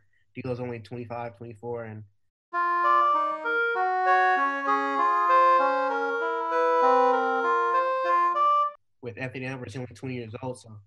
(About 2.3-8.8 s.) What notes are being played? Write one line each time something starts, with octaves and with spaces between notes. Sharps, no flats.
F4
D5
D#4
A#4
F#4
C#5
C#4
G#4
F4
C5
C#4
A#4
E4
B4
C4
A#4
F4
C5
F4
D5